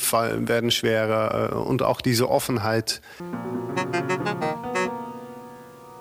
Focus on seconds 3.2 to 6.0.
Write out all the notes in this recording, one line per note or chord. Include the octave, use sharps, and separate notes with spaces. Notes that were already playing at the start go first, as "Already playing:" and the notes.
Already playing: F3
A#2
B2
A#2
C#3
B2 F#3
F3
C#3
F#3
F3
G#3
D#3 A#3
B3
F#3
A#3